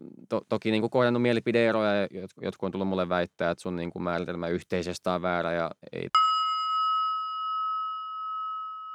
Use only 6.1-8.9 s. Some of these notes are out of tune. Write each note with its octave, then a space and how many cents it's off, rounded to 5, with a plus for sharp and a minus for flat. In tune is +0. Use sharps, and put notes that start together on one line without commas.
E6 -45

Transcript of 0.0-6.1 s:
to, toki niin kuin kohdannut mielipideeroja, ja jotkut on tullut mulle väittää, että sun niin kuin määritelmä yhteisöstä on väärä ja ei